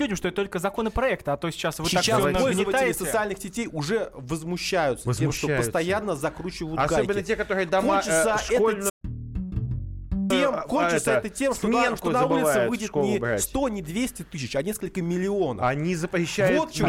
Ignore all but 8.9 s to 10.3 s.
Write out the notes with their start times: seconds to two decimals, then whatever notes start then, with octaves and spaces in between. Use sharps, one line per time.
9.04 D#1
9.35 F#3
9.52 B1 A2
9.71 F#1
10.11 G3